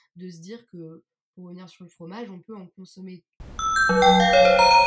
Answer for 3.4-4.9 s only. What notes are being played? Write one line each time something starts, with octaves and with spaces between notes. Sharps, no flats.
E6
G6
F#3
G5
F5
C#5
C5
A#5
D#7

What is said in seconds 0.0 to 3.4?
de se dire que pour revenir sur le fromage, on peut en consommer